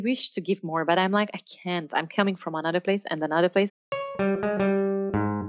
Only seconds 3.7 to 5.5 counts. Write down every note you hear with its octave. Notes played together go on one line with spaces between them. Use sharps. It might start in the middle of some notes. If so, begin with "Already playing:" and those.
C#5
G3
G#3
G3
G#2